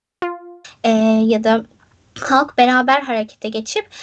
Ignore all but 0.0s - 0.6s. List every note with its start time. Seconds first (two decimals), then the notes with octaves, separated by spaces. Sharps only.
0.22 F4